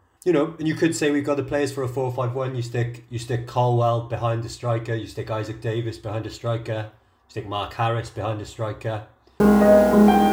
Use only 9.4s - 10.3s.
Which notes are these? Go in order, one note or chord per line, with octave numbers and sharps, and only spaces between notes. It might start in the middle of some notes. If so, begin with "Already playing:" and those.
Already playing: C2 G#3
B3 D#5
G#3
G5